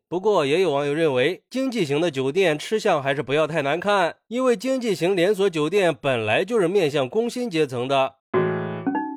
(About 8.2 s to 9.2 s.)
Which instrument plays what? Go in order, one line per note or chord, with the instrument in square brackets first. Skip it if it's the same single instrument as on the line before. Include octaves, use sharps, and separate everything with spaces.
[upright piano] A2 E3 G#3 [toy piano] F#4
[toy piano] C#4
D#4